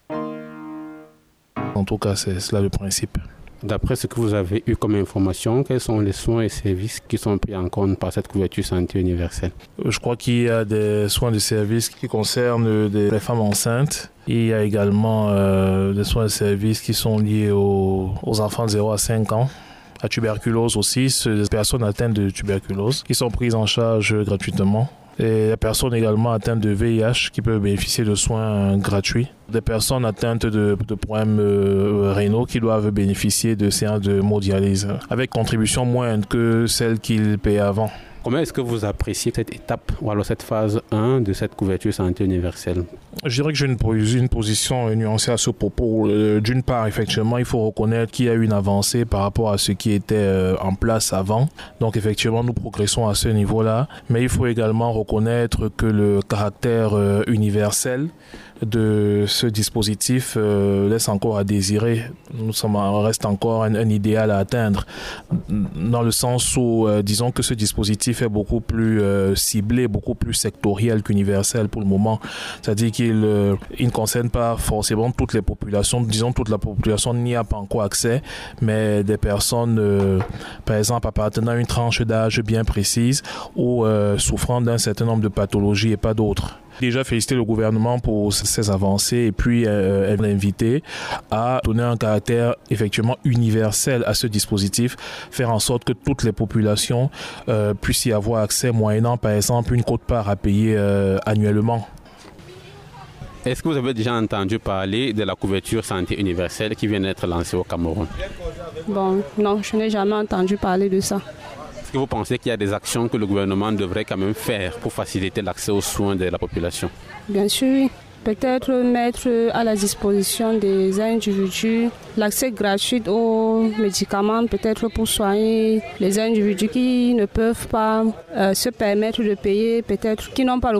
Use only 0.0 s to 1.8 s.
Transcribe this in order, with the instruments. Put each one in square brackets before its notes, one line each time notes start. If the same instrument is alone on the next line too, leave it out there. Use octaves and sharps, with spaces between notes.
[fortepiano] D#3 A#3 C6 [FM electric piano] D#4
[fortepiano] B1 D#3 G#3 [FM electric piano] G#2 C3 C#6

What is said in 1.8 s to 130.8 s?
En tout cas, c'est cela le principe. D'après ce que vous avez eu comme information, quels sont les soins et services qui sont pris en compte par cette couverture santé universelle? Je crois qu'il y a des soins et services qui concernent les femmes enceintes. Il y a également euh, des soins et services qui sont liés aux, aux enfants de 0 à 5 ans la tuberculose aussi, des personnes atteintes de tuberculose qui sont prises en charge gratuitement. Et les personnes également atteintes de VIH qui peuvent bénéficier de soins gratuits. Des personnes atteintes de, problèmes euh, rénaux qui doivent bénéficier de séances de modialyse avec contribution moindre que celle qu'ils payaient avant. Comment est-ce que vous appréciez cette étape ou alors cette phase 1 de cette couverture santé universelle? Je dirais que j'ai une, une, position nuancée à ce propos. Euh, d'une part, effectivement, il faut reconnaître qu'il y a eu une avancée par rapport à ce qui était euh, en place avant. Donc, effectivement, nous progressons à ce niveau-là. Mais il faut également reconnaître que le caractère euh, universel de ce dispositif laisse encore à désirer. Nous sommes, reste encore un, idéal à atteindre dans le sens où, disons que ce dispositif est beaucoup plus euh, ciblé, beaucoup plus sectoriel qu'universel pour le moment. C'est-à-dire qu'il euh, ne concerne pas forcément toutes les populations. Disons toute la population n'y a pas encore accès, mais des personnes, euh, par exemple, appartenant à une tranche d'âge bien précise ou souffrant d'un certain nombre de pathologies et pas d'autres. Déjà féliciter le gouvernement pour ces avancées et puis euh, l'inviter à donner un caractère effectivement universel à ce dispositif, faire en sorte que toutes les populations euh, puissent y avoir accès moyennant par exemple une quote-part à payer euh, annuellement. Est-ce que vous avez déjà entendu parler de la couverture santé universelle qui vient d'être lancée au Cameroun? Bon, non, je n'ai jamais entendu parler de ça que vous pensez qu'il y a des actions que le gouvernement devrait quand même faire pour faciliter l'accès aux soins de la population? Bien sûr, oui. Peut-être mettre à la disposition des individus l'accès gratuit aux médicaments, peut-être pour soigner les individus qui ne peuvent pas euh, se permettre de payer, peut-être qui n'ont pas le